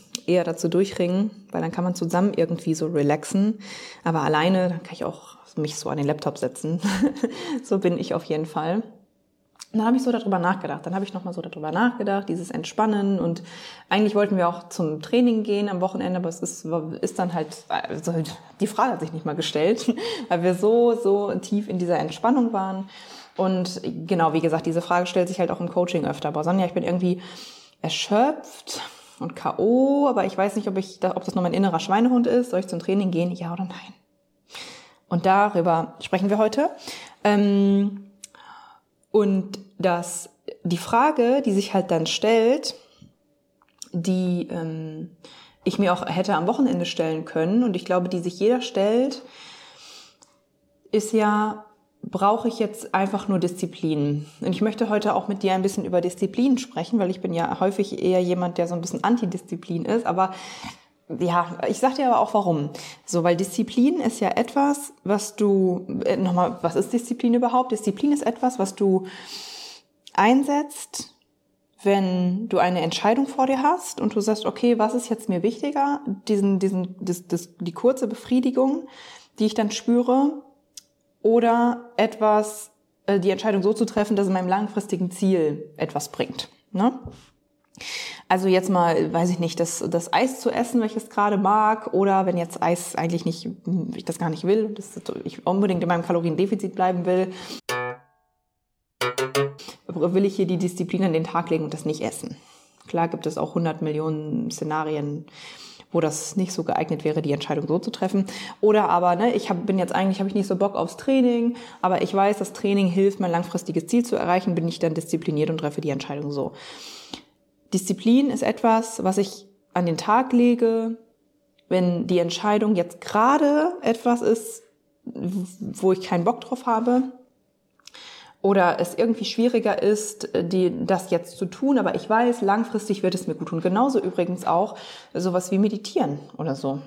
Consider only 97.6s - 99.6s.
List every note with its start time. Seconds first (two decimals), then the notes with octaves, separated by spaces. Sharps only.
97.69 B2
99.01 B2
99.18 C3
99.35 C#3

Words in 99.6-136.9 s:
will ich hier die Disziplin an den Tag legen und das nicht essen. Klar gibt es auch 100 Millionen Szenarien, wo das nicht so geeignet wäre, die Entscheidung so zu treffen. Oder aber, ne, ich hab, bin jetzt eigentlich, habe ich nicht so Bock aufs Training, aber ich weiß, das Training hilft, mein langfristiges Ziel zu erreichen, bin ich dann diszipliniert und treffe die Entscheidung so. Disziplin ist etwas, was ich an den Tag lege, wenn die Entscheidung jetzt gerade etwas ist, wo ich keinen Bock drauf habe oder es irgendwie schwieriger ist, die, das jetzt zu tun, aber ich weiß, langfristig wird es mir gut tun. Genauso übrigens auch sowas wie Meditieren oder so.